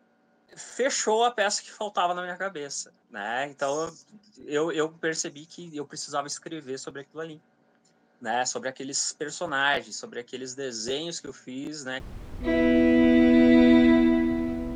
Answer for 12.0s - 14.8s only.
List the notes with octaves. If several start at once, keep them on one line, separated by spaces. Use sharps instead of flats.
B3 E4